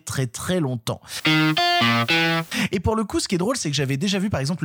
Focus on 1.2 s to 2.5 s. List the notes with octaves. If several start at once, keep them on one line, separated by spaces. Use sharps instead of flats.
D#3
F4
A#2
E3